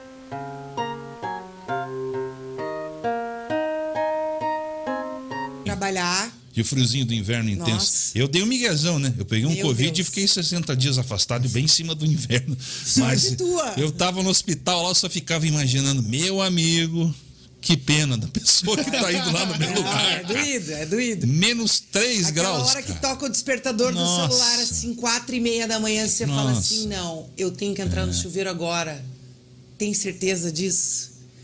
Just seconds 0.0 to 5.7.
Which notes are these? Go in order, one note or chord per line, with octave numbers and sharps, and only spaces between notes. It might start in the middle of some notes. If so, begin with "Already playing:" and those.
Already playing: C4
C#3
A#3 A#5
F#3 G#5
C3 F5
C3
D#3 D#5
A#3
D#4 F#5
D#4 G#5
D#4 A#5
C4 G#5
C#3 A#5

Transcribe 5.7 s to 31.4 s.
trabalhar. E o friozinho do inverno intenso. Nossa. Eu dei um miguezão, né? Eu peguei um Meu Covid Deus. e fiquei 60 dias afastado, bem em cima do inverno. Tua. eu tava no hospital lá, eu só ficava imaginando, meu amigo, que pena da pessoa que tá indo lá no meu lugar. é doído, é doído. Menos 3 Aquela graus. hora que toca o despertador Nossa. do celular, assim, quatro e meia da manhã, você fala Nossa. É. assim, não, eu tenho que entrar no chuveiro agora. Tem certeza disso?